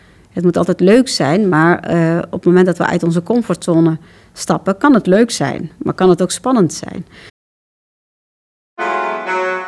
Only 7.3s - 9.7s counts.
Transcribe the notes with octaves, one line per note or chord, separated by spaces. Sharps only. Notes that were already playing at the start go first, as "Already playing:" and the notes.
F#3 G#3 A3 B3 E4 F4
F#3